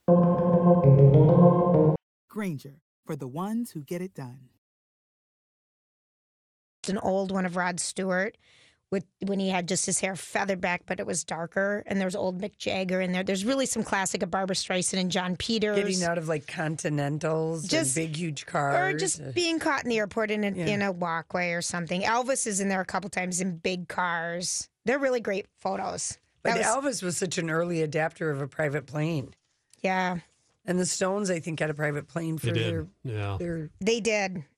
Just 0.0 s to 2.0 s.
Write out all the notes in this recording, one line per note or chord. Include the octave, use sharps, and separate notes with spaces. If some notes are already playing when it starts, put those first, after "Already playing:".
F3
F3
F3
F3
C#3
C#3
D#3
F3
D#3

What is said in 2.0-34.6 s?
Grainger, for the ones who get it done. an old one of Rod Stewart with when he had just his hair feathered back, but it was darker. And there's old Mick Jagger in there. There's really some classic of Barbara Streisand and Jon Peters. getting out of like continentals Just- and big huge cars. or just being caught in the airport in a, in a walkway or something. Elvis is in there a couple times in big cars. They're really great photos. But was- Elvis was such an early adapter of a private plane. yeah, And the Stones, I think, had a private plane for their. Yeah. their they did.